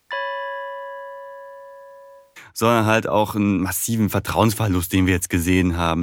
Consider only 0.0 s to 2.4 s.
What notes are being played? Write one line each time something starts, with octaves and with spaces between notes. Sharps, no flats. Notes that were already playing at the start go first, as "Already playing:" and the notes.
C#5 B5 A6